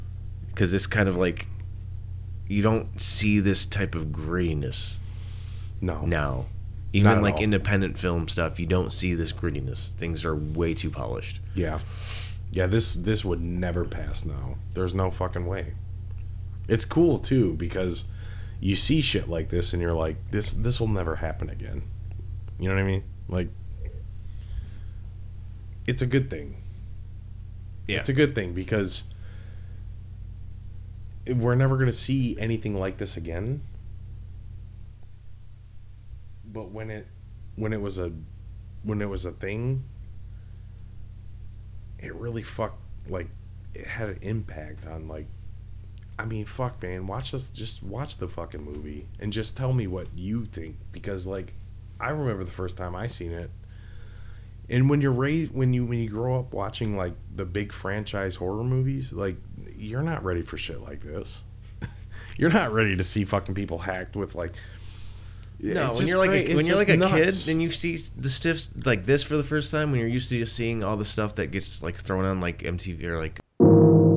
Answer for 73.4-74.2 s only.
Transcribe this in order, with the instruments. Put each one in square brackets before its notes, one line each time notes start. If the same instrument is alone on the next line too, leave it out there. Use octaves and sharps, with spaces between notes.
[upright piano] G#1 G#2 E3 A#3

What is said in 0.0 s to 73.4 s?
because it's kind of like you don't see this type of grittiness no. now even like all. independent film stuff you don't see this grittiness. Things are way too polished. Yeah. Yeah this this would never pass now. There's no fucking way. It's cool too because you see shit like this and you're like this this will never happen again. You know what i mean? Like it's a good thing. Yeah. it's a good thing because we're never going to see anything like this again but when it when it was a when it was a thing it really fucked like it had an impact on like I mean fuck man watch us just watch the fucking movie and just tell me what you think because like I remember the first time I seen it. And when you're raised when you when you grow up watching like the big franchise horror movies like you're not ready for shit like this. You're not ready to see fucking people hacked with like No, when you're like great. a, It's when you're like a nuts. kid and you see the stiffs like this for the first time, when you're used to just seeing all the stuff that gets like thrown on like MTV or like